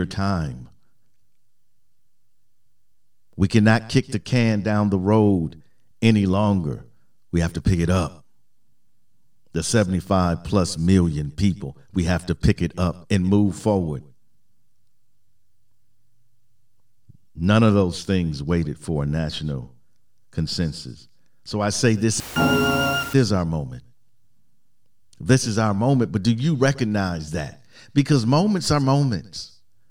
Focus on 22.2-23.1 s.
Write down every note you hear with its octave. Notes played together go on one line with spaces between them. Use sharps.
G#1 E2 C#3 F6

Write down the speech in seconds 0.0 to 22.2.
time. We cannot kick the can down the road any longer. We have to pick it up. The 75 plus million people, we have to pick it up and move forward. None of those things waited for a national consensus. So I say this